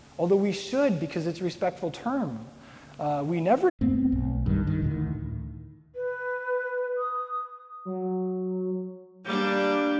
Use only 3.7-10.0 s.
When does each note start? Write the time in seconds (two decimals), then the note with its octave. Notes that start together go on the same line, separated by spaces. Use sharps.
3.81 G2 A3 B3 C4
4.12 B1
4.46 G2 D#3
4.67 D#3
4.82 D2 A2 D#3
5.95 B4
6.98 D#6
7.85 F#3
9.25 G3 A#3 D4 G6